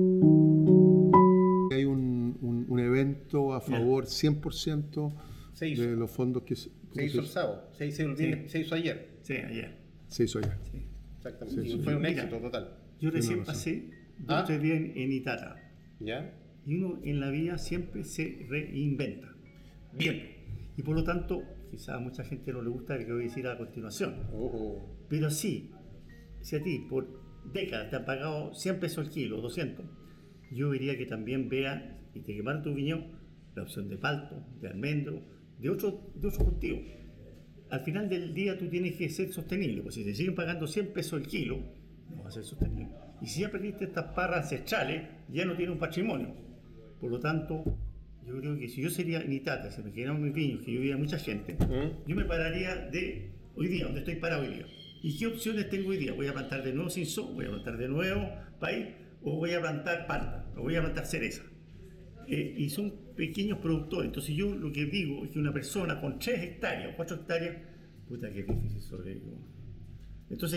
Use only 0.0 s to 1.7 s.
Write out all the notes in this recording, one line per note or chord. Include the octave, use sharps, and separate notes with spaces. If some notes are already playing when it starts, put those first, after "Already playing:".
Already playing: F#3
D#3
F#3
F#3 B5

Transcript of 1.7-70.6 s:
hay un, un- un evento a favor 100% Se hizo. de los fondos que se, Se hizo el sábado, se hizo, el viernes, se hizo ayer. Sí, ayer. se hizo allá. Exactamente. Sí, y sí. fue un éxito total. Yo recién pasé dos Ah. o tres días en, en Itata. ¿Ya? Y uno en la vida siempre se reinventa. Bien. Y por lo tanto, quizá a mucha gente no le gusta lo que voy a decir a continuación. Pero sí, si a ti por décadas te han pagado 100 pesos el kilo, 200, yo diría que también vea y te quemaron tu viñón la opción de palto, de almendro, de otro, de otro cultivo. Al final del día tú tienes que ser sostenible, pues si te siguen pagando 100 pesos el kilo, no va a ser sostenible. Y si ya perdiste estas parras ancestrales, ya no tienes un patrimonio. Por lo tanto, yo creo que si yo sería en Itata, si me quedaran mis viños, que yo viera mucha gente, ¿Mm? yo me pararía de hoy día, donde estoy parado hoy día. ¿Y qué opciones tengo hoy día? ¿Voy a plantar de nuevo cinzo? ¿Voy a plantar de nuevo país? ¿O voy a plantar palta? ¿O voy a plantar cereza? Eh, y son pequeños productores. Entonces yo lo que digo es que una persona con 3 hectáreas o 4 hectáreas, puta que difícil sobrevivir. Entonces